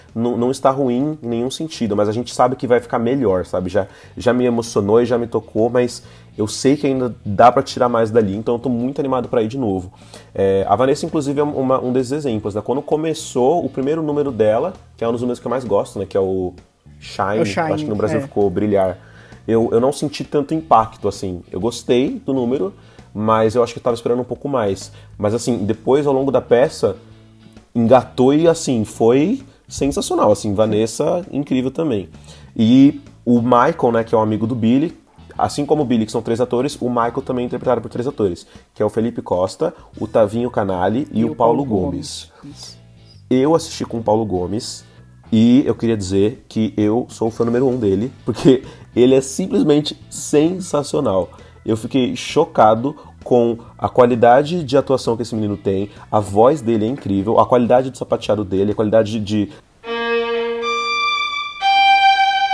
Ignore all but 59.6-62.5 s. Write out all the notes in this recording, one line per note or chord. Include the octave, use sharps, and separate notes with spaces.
A#3
D6
G5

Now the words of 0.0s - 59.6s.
Não, não está ruim em nenhum sentido, mas a gente sabe que vai ficar melhor, sabe? Já, já me emocionou e já me tocou, mas eu sei que ainda dá pra tirar mais dali, então eu tô muito animado pra ir de novo. É, a Vanessa, inclusive, é uma- um desses exemplos, né? Quando começou o primeiro número dela, que é um dos números que eu mais gosto, né? Que é o Shine, o Shine, acho que no Brasil é. ficou Brilhar. Eu, eu não senti tanto impacto, assim. Eu gostei do número, mas eu acho que eu tava esperando um pouco mais. Mas, assim, depois, ao longo da peça, engatou e, assim, foi sensacional. Assim, Vanessa, incrível também. E o Michael, né, que é um amigo do Billy, assim como o Billy, que são três atores, o Michael também é interpretado por três atores, que é o Felipe Costa, o Tavinho Canali e, o Paulo, Gomes. Isso. Eu assisti com o Paulo Gomes e eu queria dizer que eu sou o fã número um dele, porque ele é simplesmente sensacional. Eu fiquei chocado com a qualidade de atuação que esse menino tem, a voz dele é incrível, a qualidade de sapateado dele, a qualidade de.